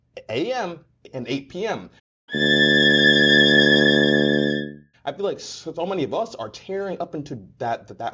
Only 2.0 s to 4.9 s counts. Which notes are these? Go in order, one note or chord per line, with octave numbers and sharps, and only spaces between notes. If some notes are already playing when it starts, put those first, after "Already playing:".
D2 G#6 A6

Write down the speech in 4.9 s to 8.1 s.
I feel like so so many of us are tearing up into that that, that